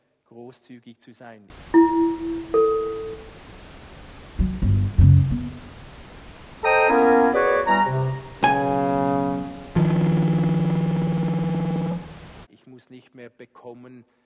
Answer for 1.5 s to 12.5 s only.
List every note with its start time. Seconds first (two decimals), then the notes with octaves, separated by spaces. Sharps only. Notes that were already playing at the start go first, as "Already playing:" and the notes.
1.74 E4
2.54 A4
4.39 F#3
4.62 G1
4.98 F#2 C#3
5.31 B3
6.64 A4 C5 D#5 G5 A#5 D#6
6.89 A#3 B3 C#4 E4 A#4
7.33 B3 F#4 G#4 B4 C#5 D5
7.67 E3 G3 B3 A#5
7.86 C3
8.43 B1 C#3 G#5
9.76 D#3 F3